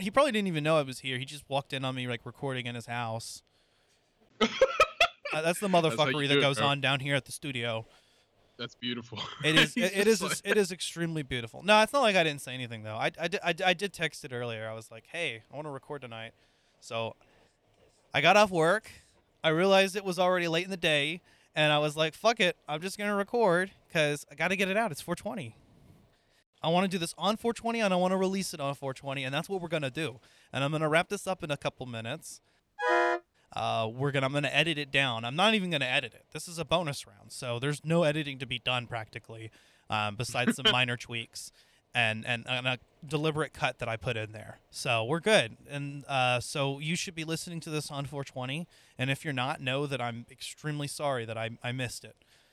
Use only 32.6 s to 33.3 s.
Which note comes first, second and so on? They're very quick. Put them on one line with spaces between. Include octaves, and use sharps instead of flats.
G#5 B4 D#5 F4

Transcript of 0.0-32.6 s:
He probably didn't even know I was here. He just walked in on me like recording in his house. Uh, that's the motherfuckery that do it, goes on down here at the studio. That's beautiful. It is. It, it is. just It is extremely beautiful. No, it's not like I didn't say anything though. I, I, did, I, I did text it earlier. I was like, "Hey, I want to record tonight." So I got off work. I realized it was already late in the day, and I was like, "Fuck it, I'm just gonna record because I got to get it out. It's 420. I want to do this on 420, and I want to release it on 420, and that's what we're gonna do. And I'm gonna wrap this up in a couple minutes.